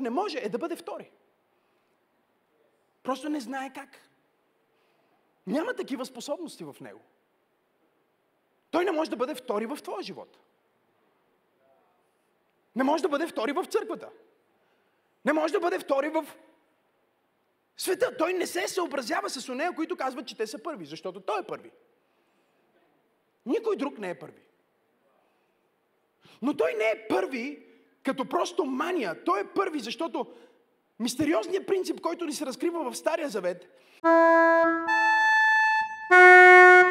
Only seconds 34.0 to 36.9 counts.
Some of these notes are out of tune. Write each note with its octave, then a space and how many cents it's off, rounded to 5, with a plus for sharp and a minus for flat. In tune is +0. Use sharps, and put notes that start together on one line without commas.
E4 +5
A5 -10
F#4 -30